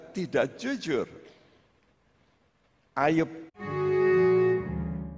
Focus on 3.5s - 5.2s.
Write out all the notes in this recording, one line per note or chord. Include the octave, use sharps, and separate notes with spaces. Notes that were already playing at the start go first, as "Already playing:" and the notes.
G2 D3 G3 F#4 G#4
A#2 F3
D2 C#3 E3 G3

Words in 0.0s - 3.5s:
tidak jujur. Ayub